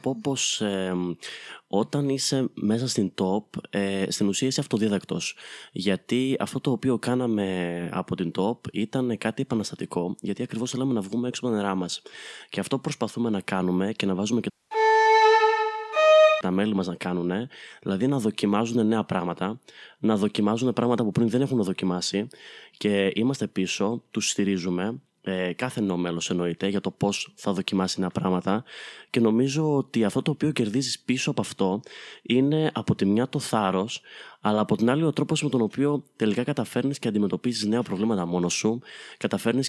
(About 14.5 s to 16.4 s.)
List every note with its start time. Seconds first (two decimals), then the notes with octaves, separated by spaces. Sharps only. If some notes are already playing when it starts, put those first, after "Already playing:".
14.74 A4
15.94 D#5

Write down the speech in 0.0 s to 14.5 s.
πω πως ε, όταν είσαι μέσα στην top ε, στην ουσία είσαι αυτοδίδακτος. Γιατί αυτό το οποίο κάναμε από την top ήταν κάτι επαναστατικό γιατί ακριβώς θέλαμε να βγούμε έξω από τα νερά μας. Και αυτό προσπαθούμε να κάνουμε και να βάζουμε και